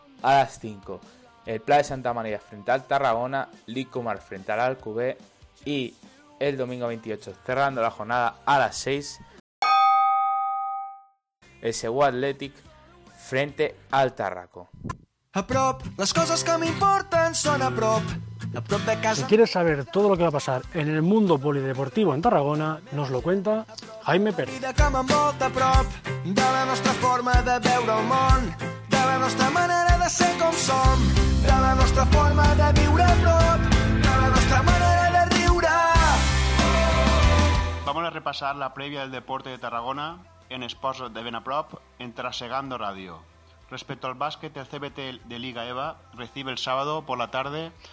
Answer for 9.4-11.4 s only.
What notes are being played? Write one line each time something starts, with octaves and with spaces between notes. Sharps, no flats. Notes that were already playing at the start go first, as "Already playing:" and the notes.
G5 D#6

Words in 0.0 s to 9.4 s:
A las 5, el Pla de Santa María frente al Tarragona, Licomar frente al Alcubé y el domingo 28, cerrando la jornada a las 6,